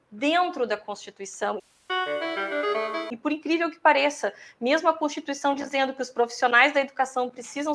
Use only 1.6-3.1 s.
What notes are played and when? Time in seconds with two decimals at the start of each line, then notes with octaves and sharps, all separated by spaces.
1.90 F#4
2.06 D3
2.21 E4
2.36 G3
2.51 D4
2.63 G#4
2.74 A3
2.93 E4